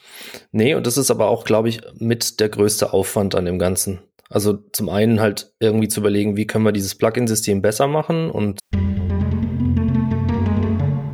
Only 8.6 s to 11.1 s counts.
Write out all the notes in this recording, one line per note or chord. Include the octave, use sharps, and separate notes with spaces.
F2 G3
F2
G3
C3 G#3
A3
C3 A#3
B3
F2
A3
C3
A3
F#2 A3
A#3
F#2
G#3
F#2
A3
C#3